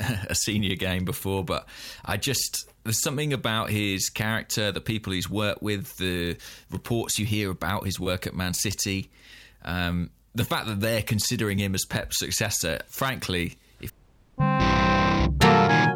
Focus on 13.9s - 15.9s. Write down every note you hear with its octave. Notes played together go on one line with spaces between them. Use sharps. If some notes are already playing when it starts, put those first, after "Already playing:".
D3 G3 C4
A#1 G2 E3
C2 D3
G2 C3 E3 F#3 G3 A#3 F4 A4
A#2 D#3 G#5